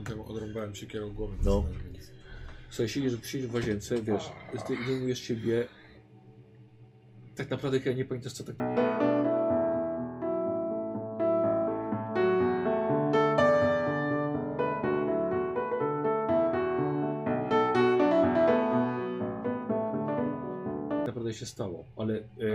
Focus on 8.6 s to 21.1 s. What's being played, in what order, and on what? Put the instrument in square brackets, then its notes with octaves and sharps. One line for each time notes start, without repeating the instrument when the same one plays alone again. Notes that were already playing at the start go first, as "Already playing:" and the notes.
Already playing: [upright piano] B1
A3 B3
B2 D4
A3 E4
E2
E2
B2
F#3 E4
A1
A3
A2
F#3 E4
A1
A3
A2
F#3 F#4
E2
A3
D3
A3 A4
E2 D5
E2
D3
D3
E1
A3 B4
D2 F#4
F#3 E4
E2 F#4
A3 B4
B4
D3 A4
A3 A4
E2 E4
E2 F#4
D3
A3
B1
B1 A4
B2 F#4
F#3 D4
E4
E2
E4
A3 B3
B2
F#3
A1
A1 B3
A2 A3
D3 A3
D4
E1 B3
F#3
D2
E3 D4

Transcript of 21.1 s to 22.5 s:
naprawdę się stało, ale e,